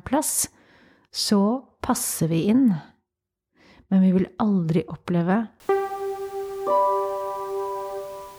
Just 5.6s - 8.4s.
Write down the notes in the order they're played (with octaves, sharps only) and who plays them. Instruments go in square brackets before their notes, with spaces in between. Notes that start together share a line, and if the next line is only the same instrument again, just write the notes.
[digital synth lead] G4
[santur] D5 B5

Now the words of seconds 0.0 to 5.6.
plass, så passer vi inn. Men vi vil aldri oppleve